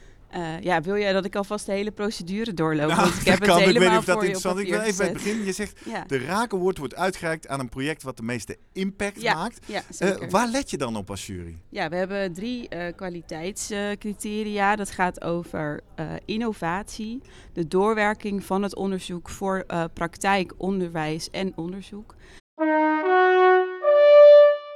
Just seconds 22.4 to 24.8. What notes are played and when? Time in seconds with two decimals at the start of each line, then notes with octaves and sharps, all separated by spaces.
22.60 D#4
23.04 F#4
23.84 D5